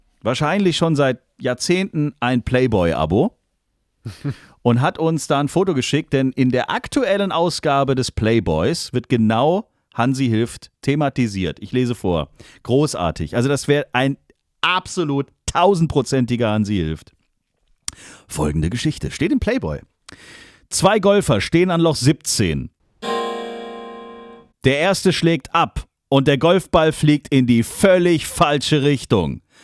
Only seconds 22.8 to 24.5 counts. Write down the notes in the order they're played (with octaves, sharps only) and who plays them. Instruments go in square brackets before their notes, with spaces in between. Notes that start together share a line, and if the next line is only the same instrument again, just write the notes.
[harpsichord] G3 G#3 A#3 C4 F4 F#4